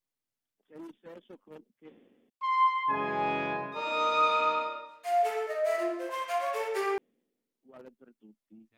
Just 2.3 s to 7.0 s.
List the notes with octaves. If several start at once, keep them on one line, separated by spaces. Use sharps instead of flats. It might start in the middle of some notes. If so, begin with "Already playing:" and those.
C6
F#2 C#3 E3 G#3 G#5
A#4 D5 D#5 D#6
F5
A4
D#5
E5
F4
C5
C6
F5
C#5
A4
G4